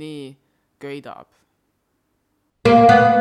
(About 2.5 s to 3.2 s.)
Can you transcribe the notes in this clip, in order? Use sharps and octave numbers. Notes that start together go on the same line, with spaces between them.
A#3
B3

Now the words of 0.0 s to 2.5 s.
nii köidab.